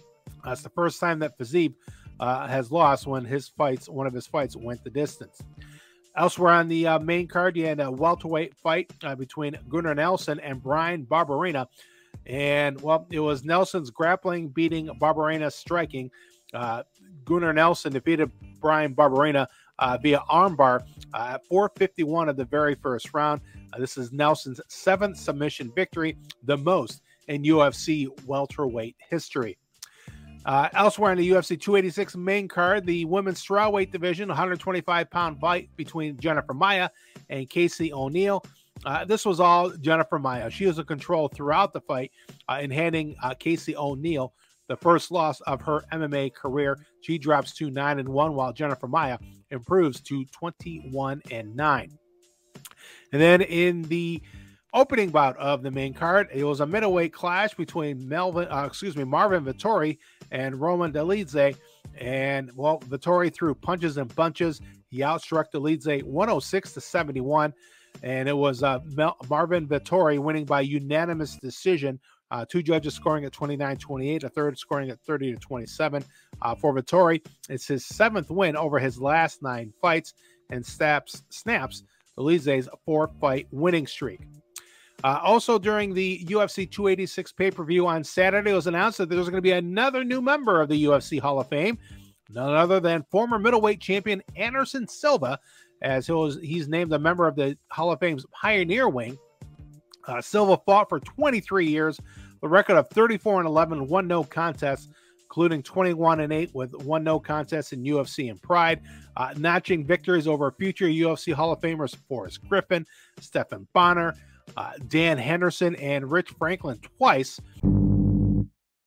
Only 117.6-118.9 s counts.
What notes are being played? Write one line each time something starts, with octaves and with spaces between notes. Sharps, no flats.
G#1 G2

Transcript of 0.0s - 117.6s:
That's the first time that Fiziev uh, has lost when his fights, one of his fights, went the distance. Elsewhere on the uh, main card, you had a welterweight fight uh, between Gunnar Nelson and Bryan Barberena. And, well, it was Nelson's grappling beating Barberena striking. Uh, Gunnar Nelson defeated Bryan Barberena uh, via armbar uh, at 451 of the very first round. Uh, this is Nelson's seventh submission victory, the most in UFC welterweight history. Uh, elsewhere in the UFC 286 main card, the women's strawweight division, 125 pound fight between Jennifer Maia and Casey O'Neill. Uh, this was all Jennifer Maia. She was in control throughout the fight uh, in handing uh, Casey O'Neill the first loss of her MMA career. She drops to 9 and 1, while Jennifer Maia improves to 21 and 9. And then in the opening bout of the main card, it was a middleweight clash between Melvin, uh, excuse me, Marvin Vettori and Roman Dolidze. And well, Vettori threw punches and bunches. He outstruck Dolidze 106 to 71. And it was uh, Mel- Marvin Vettori winning by unanimous decision. Uh, two judges scoring at 29 28, a third scoring at 30 to 27. Uh, for Vettori, it's his seventh win over his last nine fights and snaps, snaps four fight winning streak. Uh, also, during the UFC 286 pay per view on Saturday, it was announced that there's going to be another new member of the UFC Hall of Fame, none other than former middleweight champion Anderson Silva, as he was, he's named a member of the Hall of Fame's Pioneer Wing. Uh, Silva fought for 23 years, the record of 34 and 11, one no contest, including 21 and 8 with one no contest in UFC and Pride, uh, notching victories over future UFC Hall of Famers Forrest Griffin, Stephan Bonnar uh, Dan Henderson and Rich Franklin twice.